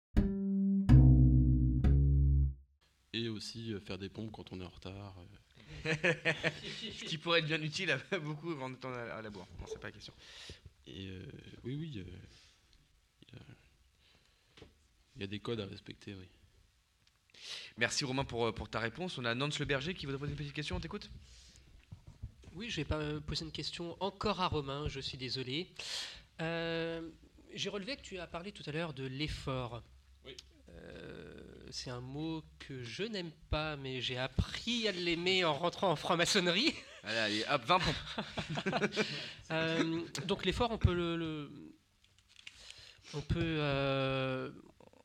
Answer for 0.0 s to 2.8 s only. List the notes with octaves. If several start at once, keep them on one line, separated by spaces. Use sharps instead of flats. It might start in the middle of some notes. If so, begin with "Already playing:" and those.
G3
B1 C3
C#2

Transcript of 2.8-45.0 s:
et aussi euh, faire des pompes quand on est en retard. euh. Ce qui pourrait être bien utile à beaucoup en étant à, à la bourre. Non, c'est pas la question. Et euh, oui, oui, euh, il y a- il y, a des codes à respecter, oui. Merci Romain pour, pour ta réponse. On a Nance Le Berger qui voudrait poser une petite question, on t'écoute? Oui, je vais pas poser une question encore à Romain, je suis désolé. Euh, J'ai relevé que tu as parlé tout à l'heure de l'effort. Oui. Euh, c'est un mot que je n'aime pas, mais j'ai appris à l'aimer en rentrant en franc-maçonnerie. Allez, allez, hop, 20 points. Euh, donc l'effort, on peut le, le- on peut, euh,